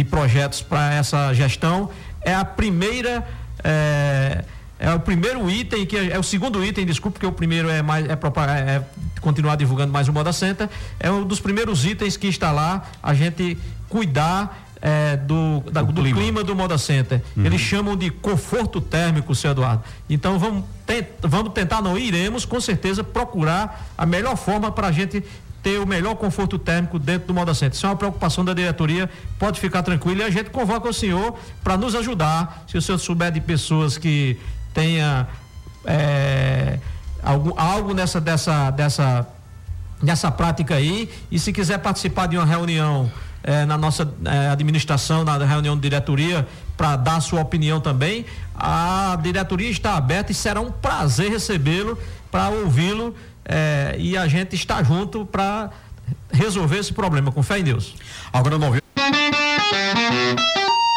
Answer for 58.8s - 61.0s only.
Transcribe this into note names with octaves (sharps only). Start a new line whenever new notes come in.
C#4
D4
D4
G#4
G3
A#3
B2
E5
G4
A#5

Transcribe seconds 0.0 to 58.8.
projetos para essa gestão, é a primeira. É, é o primeiro item que é o segundo item, desculpe, porque o primeiro é mais é, é, é continuar divulgando mais o Moda Center, é um dos primeiros itens que está lá, a gente cuidar é, do, da, do, clima. clima. do Moda Center. Uhum. Eles chamam de conforto térmico, seu Eduardo. Então vamos, tent, vamos tentar, não iremos, com certeza, procurar a melhor forma para a gente ter o melhor conforto térmico dentro do Moda Center. Isso é uma preocupação da diretoria, pode ficar tranquilo e a gente convoca o senhor para nos ajudar. Se o senhor souber de pessoas que tenha é, algo, algo nessa, dessa, dessa, dessa prática aí, e se quiser participar de uma reunião é, na nossa é, administração, na reunião de diretoria, para dar sua opinião também. A diretoria está aberta e será um prazer recebê-lo, para ouvi-lo é, e a gente está junto para resolver esse problema, com fé em Deus. Agora 9